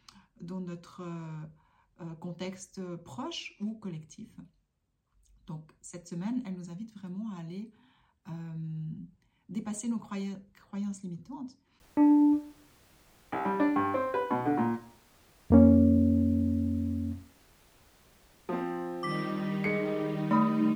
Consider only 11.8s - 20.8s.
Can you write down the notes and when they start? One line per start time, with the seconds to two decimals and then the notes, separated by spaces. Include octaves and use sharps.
11.97 D4
13.32 C2
13.45 G3
13.60 D4
13.76 G2
13.94 C4
14.14 B4
14.31 B2
14.45 D3
14.58 A#2
15.50 F2 A#3 C#4
18.49 F3 C4
19.03 D#3 G3 D#4 D6 B6
19.64 G#3 C#7
20.31 A3 B5 D#6